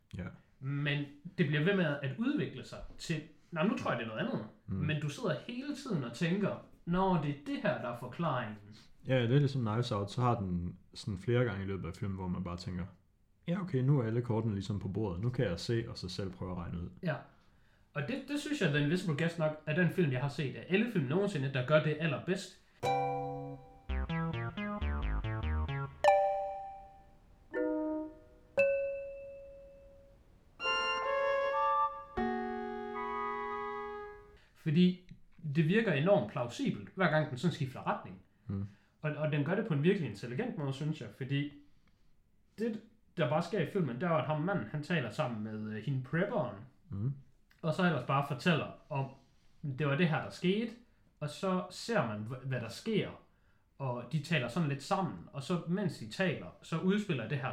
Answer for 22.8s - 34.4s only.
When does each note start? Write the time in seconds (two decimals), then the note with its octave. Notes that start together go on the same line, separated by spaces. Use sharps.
22.83 C#3 B4 C#5 G5
23.89 C2
24.09 E3
24.33 A#2
24.57 G#3
24.81 D2
25.02 G#1
25.24 A2
25.43 D#2
25.68 C#3
26.04 D5 G5
27.54 D#4 E4 F#4 B4
28.58 C#5 E7
30.62 A4 C5 C6 F6
31.04 C#5
31.51 A5 D6
32.17 A#3 F#4 G#4
32.95 B5 C#6 D#6